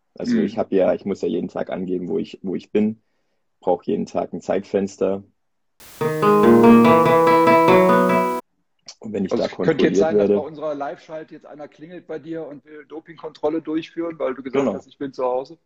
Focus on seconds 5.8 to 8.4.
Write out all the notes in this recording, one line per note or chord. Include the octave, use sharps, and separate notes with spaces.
D#3
G#3
A#2
A#3
E3
E3
E4
E4
F#3
B3
E4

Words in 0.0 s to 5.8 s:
Also mhm. ich habe ja, ich muss ja jeden Tag angeben, wo ich, wo ich bin, brauche jeden Tag ein Zeitfenster.